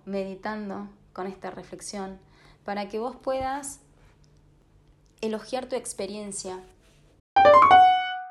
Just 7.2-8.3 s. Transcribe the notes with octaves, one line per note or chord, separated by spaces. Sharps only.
G5
D5
C6
C#6
F#5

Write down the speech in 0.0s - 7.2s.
meditando con esta reflexión para que vos puedas elogiar tu experiencia